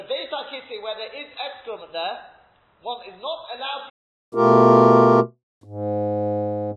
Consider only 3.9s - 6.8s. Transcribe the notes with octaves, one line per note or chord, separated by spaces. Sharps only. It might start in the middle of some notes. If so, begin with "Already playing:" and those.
B2 A3 F4 G4 A#4
G#2